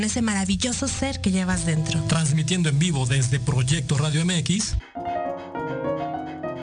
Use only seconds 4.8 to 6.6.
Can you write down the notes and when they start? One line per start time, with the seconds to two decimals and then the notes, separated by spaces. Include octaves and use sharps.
4.95 F#2 F3 F5
5.05 F5
5.15 D#5
5.25 F#2 F3 C#5
5.55 C#2 C3 D#3 A#4
5.70 C5
5.84 F#2 D#3 C#5
6.00 F5
6.14 F2 D#3 F#5
6.43 C3 F3 D#5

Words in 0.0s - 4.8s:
ese maravilloso ser que llevas dentro. Transmitiendo en vivo desde Proyecto Radio MX,